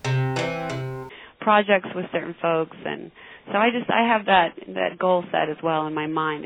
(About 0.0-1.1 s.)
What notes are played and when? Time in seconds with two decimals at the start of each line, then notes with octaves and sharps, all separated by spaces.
0.05 C3
0.36 E3 A3 C4
0.70 C3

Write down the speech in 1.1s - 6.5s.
projects with certain folks and so I just I have that that goal set as well in my mind.